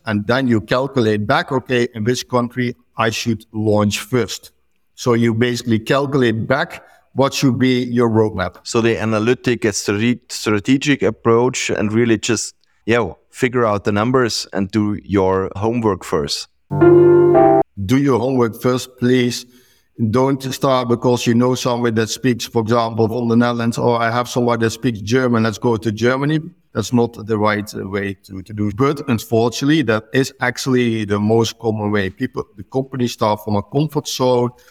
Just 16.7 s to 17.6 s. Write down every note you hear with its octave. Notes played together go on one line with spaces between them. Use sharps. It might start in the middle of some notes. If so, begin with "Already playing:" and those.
Already playing: G2 D3
F4
E4 G4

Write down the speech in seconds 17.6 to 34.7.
Do your homework first, please. Don't start because you know somebody that speaks, for example, from the Netherlands, or I have somebody that speaks German. Let's go to Germany that's not the right way to, to do. But unfortunately, that is actually the most common way. People, the companies start from a comfort zone